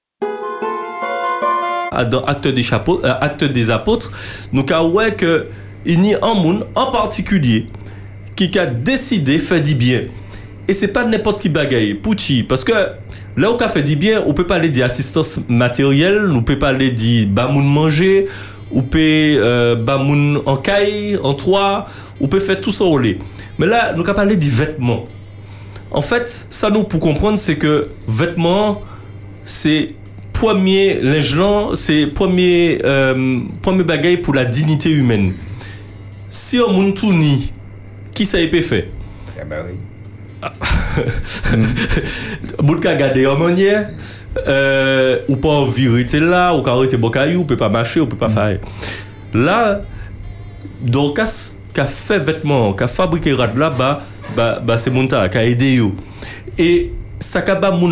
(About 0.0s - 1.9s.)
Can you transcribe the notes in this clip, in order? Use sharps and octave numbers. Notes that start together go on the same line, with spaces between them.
G#4 B4
F4
F4 A4
F5
B4 C#5
F4
F4 D5
F5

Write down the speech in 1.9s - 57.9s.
dans acte euh, des apôtres nous qu'a ouais que il y a un monde en particulier qui a décidé de faire du bien. Et c'est pas n'importe qui bagaille. Pouchi, parce que là où on fait du bien, on peut parler d'assistance matérielle, on peut parler de bamoun manger, on peut euh, bamoun en caille, en toit, on peut faire tout ça au. Mais là, nous avons parlé des vêtements. En fait, ça nous pour comprendre, c'est que vêtements, c'est premier linge là, c'est premier euh, premier bagaille pour la dignité humaine. Si on moun tourni, qui ça y peut faire Ah bah oui. Moun ka gade en manière euh, ou pas vérité là, ou ka arrêter bon caillou, ou peut pas marcher, ou peut pas faire. Là Dorcas qui a fait vêtements, qui a fabriqué rad bah bah, bah c'est moun ta qui a aidé yo. Et ça ka ba